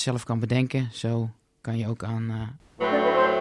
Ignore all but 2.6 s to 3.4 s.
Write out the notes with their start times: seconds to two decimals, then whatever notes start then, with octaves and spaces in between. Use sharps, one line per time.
2.79 A2 F#3 A3 C4 B4
2.91 D4 D5
3.03 B4 B5
3.14 C5 C6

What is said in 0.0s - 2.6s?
zelf kan bedenken, zo kan je ook aan